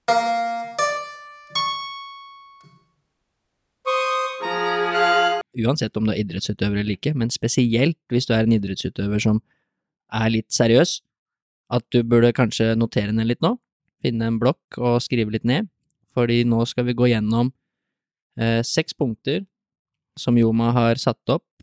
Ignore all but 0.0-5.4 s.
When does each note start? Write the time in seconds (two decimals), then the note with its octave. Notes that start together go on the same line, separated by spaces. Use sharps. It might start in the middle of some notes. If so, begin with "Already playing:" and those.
0.08 A#3
0.79 D5
1.56 C#6
3.86 C5 C#6 D#6
4.42 F3 G#4 A#5
4.94 F5 F#6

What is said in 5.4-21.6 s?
uansett om du er idrettsutøver eller ikke, men spesielt hvis du er en idrettsutøver som er litt seriøs, at du burde kanskje notere ned litt nå, finne en blokk og skrive litt ned, fordi nå skal vi gå gjennom eh, seks punkter som Joma har satt opp